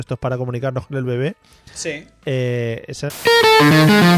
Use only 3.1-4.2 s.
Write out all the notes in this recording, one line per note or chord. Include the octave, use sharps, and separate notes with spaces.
A#4
A4
D3
D#3
G#3
F3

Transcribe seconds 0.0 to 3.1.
estos para comunicarnos con el bebé. Sí. Eh, esas